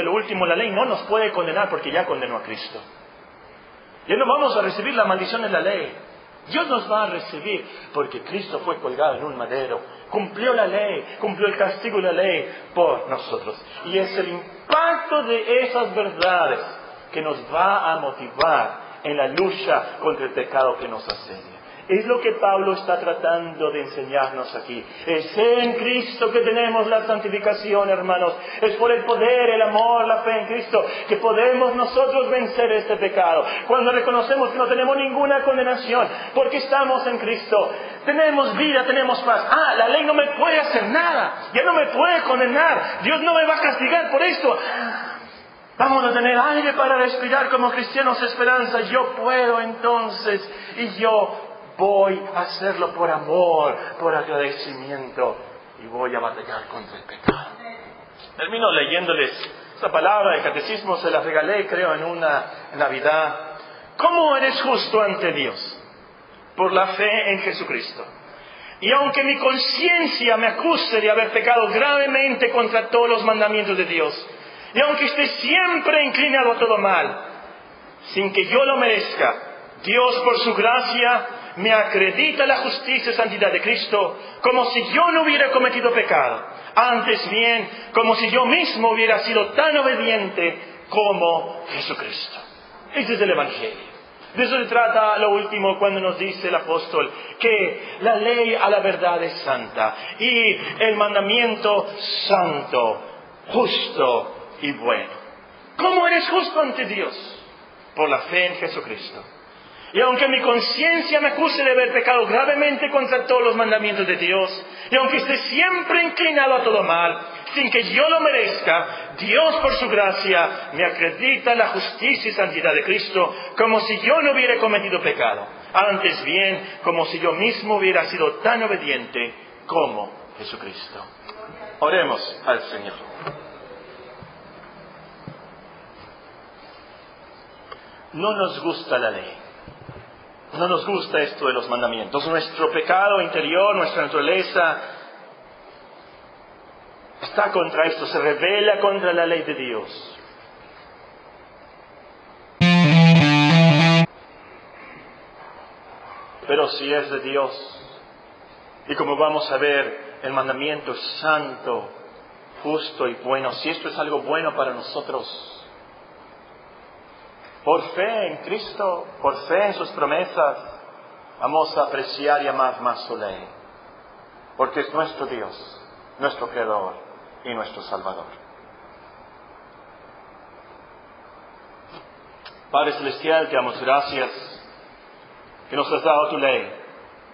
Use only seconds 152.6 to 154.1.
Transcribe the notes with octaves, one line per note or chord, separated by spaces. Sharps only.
F3
D3
E3
E3
D3
E3
D3
E3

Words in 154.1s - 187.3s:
Pero si es de Dios, y como vamos a ver, el mandamiento es santo, justo y bueno, si esto es algo bueno para nosotros, por fe en Cristo, por fe en sus promesas, vamos a apreciar y amar más su ley, porque es nuestro Dios, nuestro Creador y nuestro Salvador. Padre Celestial, te damos gracias que nos has dado tu ley